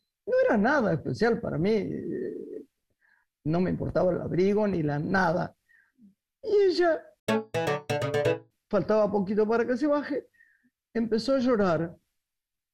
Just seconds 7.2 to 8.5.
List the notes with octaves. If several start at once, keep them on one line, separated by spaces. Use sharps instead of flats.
A3 C#4
E3
D3 F#3
D3
C#3
D3
C#3 E3